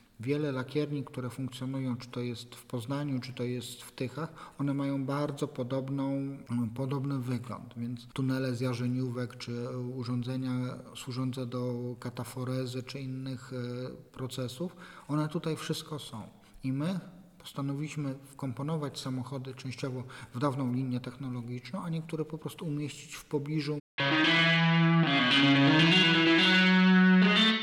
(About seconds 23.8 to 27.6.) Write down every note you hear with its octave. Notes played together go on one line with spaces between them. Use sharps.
C#3
D#3
E3
D#3
C#3
B2
C#3
C#3
C#3
D#3
E3
F#3
E3
E3
E3
F#3
G#3
A3